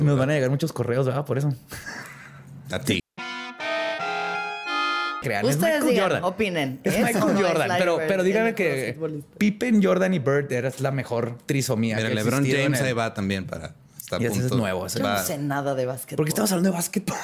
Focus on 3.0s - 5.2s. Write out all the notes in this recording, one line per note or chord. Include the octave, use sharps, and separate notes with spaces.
B3 F4 F#5
D#4 A4 D#5 E5 G5
F3 G#4 E5 F5 G5
G#5
D4 F4 D#6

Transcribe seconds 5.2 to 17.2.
crean. Es Ustedes Michael digan, Jordan. opinen. Es ¿Es o Michael no Jordan, pero, Bird pero díganme que? Pippen, Jordan y Bird era la mejor trisomía. Mira, que LeBron James el- ahí va también para estar Y ese punto. es nuevo, ese Yo Va. no sé nada de básquetbol. Porque estamos hablando de básquetbol.